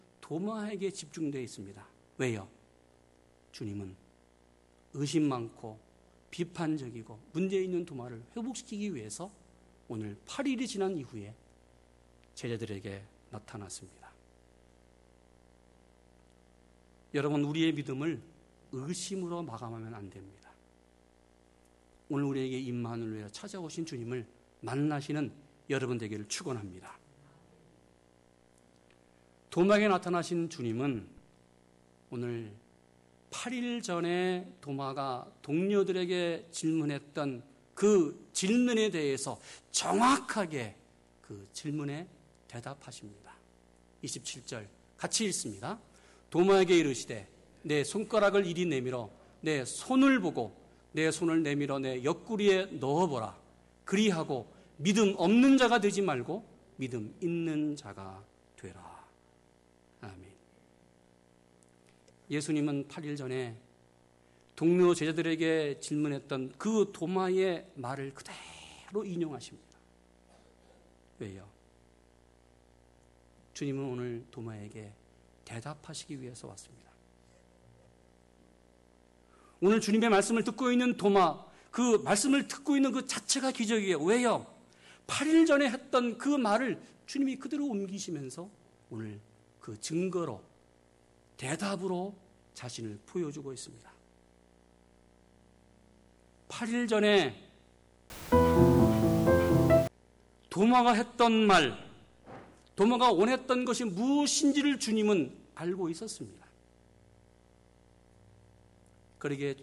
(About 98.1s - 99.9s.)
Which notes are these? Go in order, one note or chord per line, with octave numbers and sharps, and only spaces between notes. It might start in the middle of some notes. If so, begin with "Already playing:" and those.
E2 B4
C3 F3
A2
E3
F2 C5
C3 E3
E5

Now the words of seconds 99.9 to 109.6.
도마가 했던 말, 도마가 원했던 것이 무엇인지를 주님은 알고 있었습니다. 그러기에